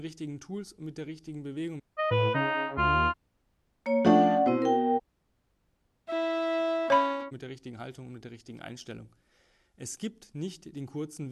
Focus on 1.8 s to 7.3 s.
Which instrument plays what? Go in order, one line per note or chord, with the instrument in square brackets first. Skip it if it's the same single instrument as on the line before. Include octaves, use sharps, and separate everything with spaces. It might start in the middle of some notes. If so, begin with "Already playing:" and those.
[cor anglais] D#5
[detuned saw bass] A2 [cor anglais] B4
[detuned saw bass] C#3 [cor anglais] D#4
[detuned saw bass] D2 [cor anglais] F4
[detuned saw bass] D#2
[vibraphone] A#3 C#5
[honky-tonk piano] F3 A3 D4 [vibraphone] C#4 D5 F#5
[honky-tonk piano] B2 [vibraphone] C4 E4 C5
[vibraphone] A#4 G5
[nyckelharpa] E4 [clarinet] E5
[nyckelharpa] C#4 [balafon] C#5 B5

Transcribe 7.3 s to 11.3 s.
mit der richtigen Haltung und mit der richtigen Einstellung. Es gibt nicht den kurzen